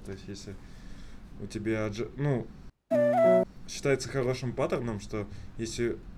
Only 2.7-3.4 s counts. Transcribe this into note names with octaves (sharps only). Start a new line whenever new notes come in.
B2 D5 E5
F#5
E5
F#3